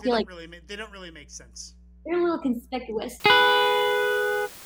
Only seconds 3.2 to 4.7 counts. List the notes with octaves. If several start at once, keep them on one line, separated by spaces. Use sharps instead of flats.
G#4 B4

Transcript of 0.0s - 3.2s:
feel don't like- really make, they don't really make sense. They're a little conspicuous.